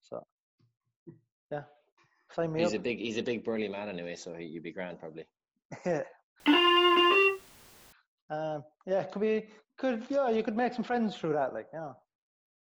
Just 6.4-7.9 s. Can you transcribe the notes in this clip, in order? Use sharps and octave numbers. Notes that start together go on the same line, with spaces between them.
D4
F4
F4
G4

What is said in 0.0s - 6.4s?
So yeah, sign me He's up. a big he's a big burly man anyway, so he, you'd be grand probably. Yeah.